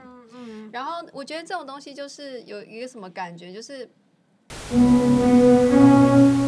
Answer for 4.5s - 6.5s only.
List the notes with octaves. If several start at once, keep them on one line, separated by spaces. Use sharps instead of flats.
C#2 C#3 B3
B3
B2 C#4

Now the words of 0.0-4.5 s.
嗯嗯，然后我觉得这种东西就是有一个什么感觉，就是